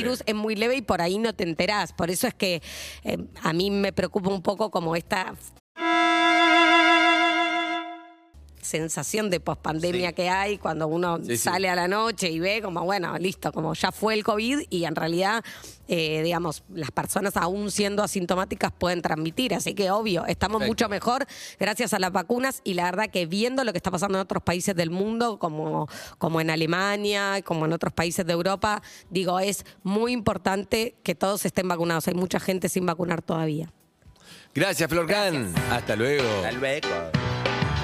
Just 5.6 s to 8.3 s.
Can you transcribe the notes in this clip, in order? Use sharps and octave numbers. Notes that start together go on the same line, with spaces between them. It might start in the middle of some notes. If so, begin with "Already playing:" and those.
E4 F5